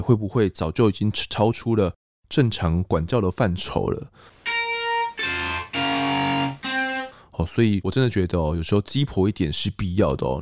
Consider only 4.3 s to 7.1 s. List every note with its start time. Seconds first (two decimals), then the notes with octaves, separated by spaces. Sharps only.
4.47 A#4
5.19 A4 C5
5.75 C#3 A#4
6.65 C4